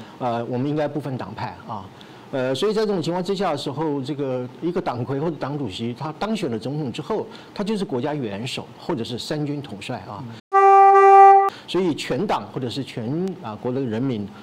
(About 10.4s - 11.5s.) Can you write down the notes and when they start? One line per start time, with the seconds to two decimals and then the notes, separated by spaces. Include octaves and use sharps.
10.54 G4
10.94 G4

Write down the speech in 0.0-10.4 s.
呃，我们应该不分党派啊。呃，所以在这种情况之下的时候，这个一个党魁或者党主席，他当选了总统之后，他就是国家元首或者是三军统帅啊。